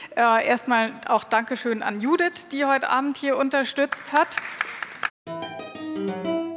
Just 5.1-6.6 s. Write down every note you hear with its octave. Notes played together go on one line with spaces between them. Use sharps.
E3
G5
D#5
D#4
G3
F#3
E4